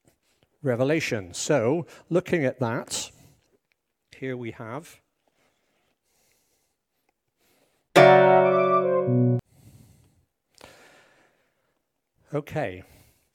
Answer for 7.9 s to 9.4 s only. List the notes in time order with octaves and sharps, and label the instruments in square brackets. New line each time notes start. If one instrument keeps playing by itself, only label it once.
[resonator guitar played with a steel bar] C#3 F#3 D5 [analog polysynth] E5 F#5 A#5
[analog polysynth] E5 D6
C5
B2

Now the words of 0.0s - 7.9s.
Revelation. So, looking at that, here we have.